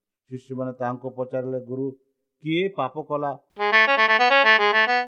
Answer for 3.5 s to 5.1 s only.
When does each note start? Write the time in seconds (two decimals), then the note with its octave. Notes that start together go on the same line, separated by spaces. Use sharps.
3.59 G#3
3.72 A3
3.87 C#4
3.98 A3
4.08 A3
4.19 B3
4.30 C#4
4.45 A3
4.58 G#3
4.73 A3
4.87 B3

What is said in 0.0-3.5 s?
ଶିଶୁମାନେ ତାହାଙ୍କୁ ପଚାରିଲେ ଗୁରୁ କିଏ ପାପ କଲା?